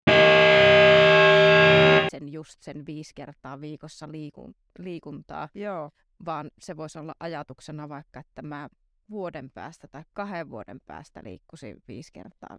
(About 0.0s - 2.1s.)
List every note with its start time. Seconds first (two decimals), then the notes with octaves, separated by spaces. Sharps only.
0.08 G4 D#5